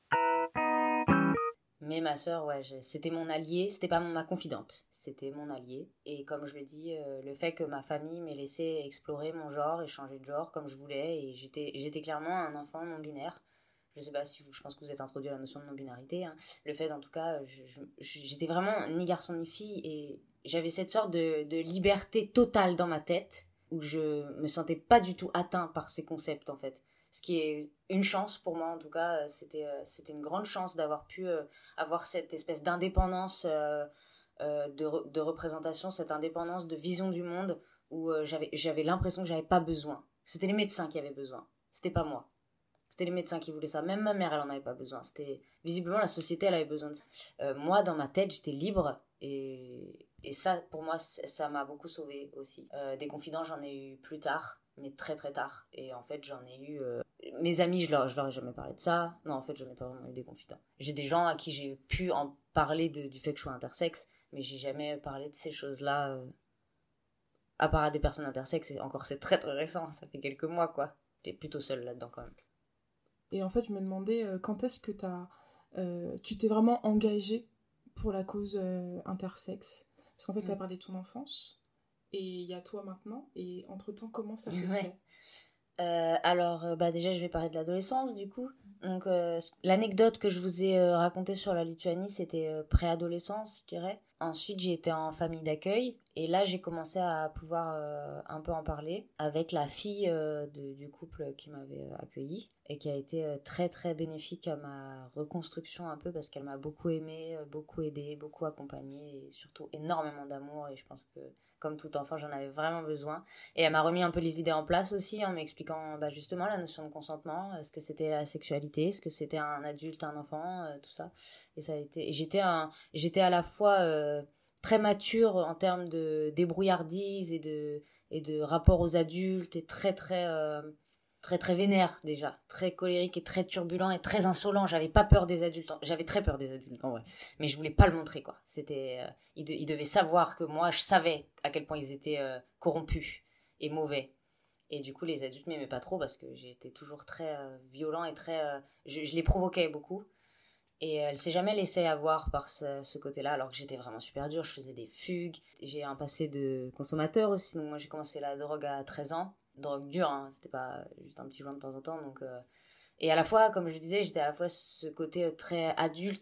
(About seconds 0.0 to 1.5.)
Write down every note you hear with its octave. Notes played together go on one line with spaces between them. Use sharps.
E4 B4 A#5 F#6
B3 D#4
E3 G3 C#4 E6 G6
A#4 D#6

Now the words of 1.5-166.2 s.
Mais ma sœur, ouais, c'était mon allié, c'était pas ma confidente, c'était mon allié. Et comme je l'ai dit, le fait que ma famille m'ait laissé explorer mon genre et changer de genre comme je voulais, et j'étais, j'étais clairement un enfant non binaire je sais pas si vous, je pense que vous êtes introduit à la notion de non-binarité, hein. le fait en tout cas, j'étais vraiment ni garçon ni fille et j'avais cette sorte de, de liberté totale dans ma tête où je me sentais pas du tout atteint par ces concepts en fait. ce qui est une chance pour moi en tout cas c'était c'était une grande chance d'avoir pu avoir cette espèce d'indépendance de, de représentation cette indépendance de vision du monde où j'avais j'avais l'impression que j'avais pas besoin c'était les médecins qui avaient besoin c'était pas moi c'était les médecins qui voulaient ça. Même ma mère, elle en avait pas besoin. C'était visiblement la société, elle avait besoin de ça. Euh, moi, dans ma tête, j'étais libre et et ça, pour moi, ça m'a beaucoup sauvé aussi. Euh, des confidents, j'en ai eu plus tard, mais très très tard. Et en fait, j'en ai eu. Euh... Mes amis, je leur, je leur ai jamais parlé de ça. Non, en fait, j'en ai pas vraiment eu des confidents. J'ai des gens à qui j'ai pu en parler du fait que je suis intersexe, mais j'ai jamais parlé de ces choses-là. À part des personnes intersexes, et encore c'est très très récent, ça fait quelques mois quoi. T'es plutôt seule là-dedans quand même. Et en fait, je me demandais euh, quand est-ce que as, euh, tu t'es vraiment engagée pour la cause euh, intersexe? Parce qu'en fait, tu as mm. parlé de ton enfance, et il y a toi maintenant, et entre-temps, comment ça s'est fait? Euh, alors, bah déjà, je vais parler de l'adolescence, du coup. Donc, l'anecdote que je vous ai racontée sur la Lituanie, c'était préadolescence, je dirais. Ensuite, j'ai été en famille d'accueil et là, j'ai commencé à pouvoir un peu en parler avec la fille de, du couple qui m'avait euh, accueilli et qui a été très très bénéfique à ma reconstruction un peu parce qu'elle m'a beaucoup aimé, beaucoup aidé, beaucoup accompagné et surtout énormément d'amour et je pense que comme tout enfant, j'en avais vraiment besoin. Et elle m'a remis un peu les idées en place aussi en m'expliquant bah, justement la notion de consentement, est-ce que c'était la sexualité, est-ce que c'était un adulte, un enfant, tout ça. Et ça a été, j'étais un, j'étais à la fois très mature en termes de débrouillardise et de et de rapport aux adultes et très très euh, très très vénère déjà, très colérique et très turbulent et très insolent. J'avais pas peur des adultes, j'avais très peur des adultes en vrai, mais je voulais pas le montrer quoi. C'était euh, ils, devaient savoir que moi je savais à quel point ils étaient euh, corrompus et mauvais. Et du coup les adultes m'aimaient pas trop parce que j'étais toujours très violent et très je, je les provoquais beaucoup. Et elle s'est jamais laissée avoir par ce, côté-là, alors que j'étais vraiment super dure. Je faisais des fugues. J'ai un passé de consommateur aussi. Donc moi, j'ai commencé la drogue à 13 ans. Drogue dure, hein. C'était pas juste un petit joint de temps en temps. Donc, euh... Et à la fois, comme je disais, j'étais à la fois ce côté très adulte,